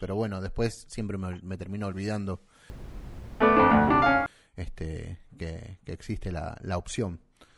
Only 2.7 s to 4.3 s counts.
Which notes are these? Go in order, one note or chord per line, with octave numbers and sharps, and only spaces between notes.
A3 B3 D5
F2 C4 D4
D2
C3 D4
C#4 F5